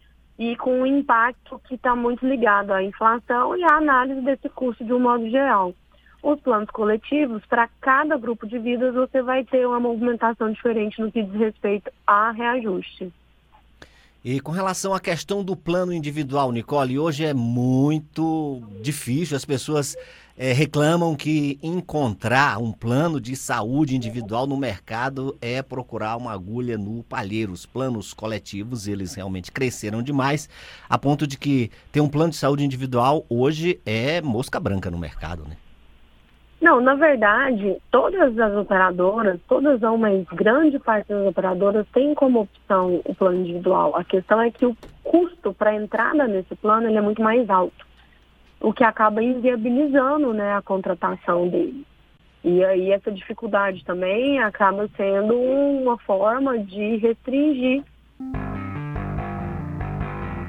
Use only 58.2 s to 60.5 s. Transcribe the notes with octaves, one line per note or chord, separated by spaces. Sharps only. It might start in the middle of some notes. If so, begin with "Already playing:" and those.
Already playing: C4
G1
G2
D3
G1
G1
F2
D3
G1
G1
F2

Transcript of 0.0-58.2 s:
e com um impacto que está muito ligado à inflação e à análise desse custo de um modo geral. Os planos coletivos, para cada grupo de vidas, você vai ter uma movimentação diferente no que diz respeito a reajuste. E com relação à questão do plano individual, Nicole, hoje é muito difícil, as pessoas é, reclamam que encontrar um plano de saúde individual no mercado é procurar uma agulha no palheiro. Os planos coletivos, eles realmente cresceram demais, a ponto de que ter um plano de saúde individual hoje é mosca branca no mercado, né? Não, na verdade, todas as operadoras, todas não, mas grande parte das operadoras tem como opção o plano individual. A questão é que o custo para entrada nesse plano é muito mais alto, o que acaba inviabilizando né, a contratação dele. E aí essa dificuldade também acaba sendo uma forma de restringir,